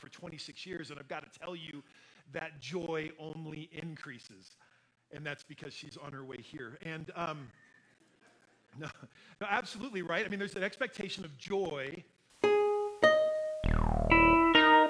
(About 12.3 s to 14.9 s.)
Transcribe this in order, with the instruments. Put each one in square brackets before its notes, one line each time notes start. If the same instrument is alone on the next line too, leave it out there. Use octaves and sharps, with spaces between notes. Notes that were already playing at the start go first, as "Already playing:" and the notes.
[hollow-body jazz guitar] G#4
D#5
[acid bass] D#1
[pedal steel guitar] E4
[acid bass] D#4 [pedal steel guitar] A#4 A#5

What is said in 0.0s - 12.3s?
for 26 years and i've got to tell you that joy only increases and that's because she's on her way here and um, no, no absolutely right i mean there's an expectation of joy